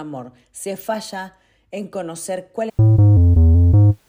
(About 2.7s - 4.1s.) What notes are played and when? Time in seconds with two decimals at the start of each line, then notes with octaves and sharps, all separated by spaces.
2.79 A2
2.98 G#2
3.17 F2
3.36 E2
3.54 F2
3.73 G#2